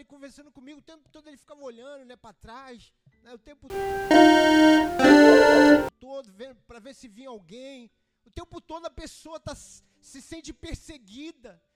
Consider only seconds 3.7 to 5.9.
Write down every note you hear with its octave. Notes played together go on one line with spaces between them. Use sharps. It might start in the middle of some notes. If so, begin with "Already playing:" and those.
Already playing: G4
D#4 F4
C4
D4 G4
A4
C5
A#4
C5